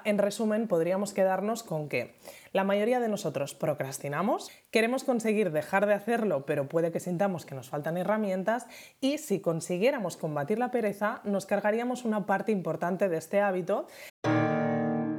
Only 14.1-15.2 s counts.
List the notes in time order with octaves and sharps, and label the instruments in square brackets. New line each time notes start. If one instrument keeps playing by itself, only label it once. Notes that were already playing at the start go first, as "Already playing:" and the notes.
[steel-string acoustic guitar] A#2 D3 D#3